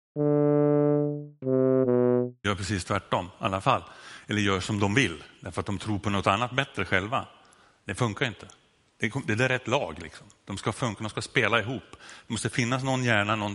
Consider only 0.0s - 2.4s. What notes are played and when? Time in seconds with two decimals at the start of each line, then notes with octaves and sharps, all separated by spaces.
0.17 D3
1.44 C3
1.86 B2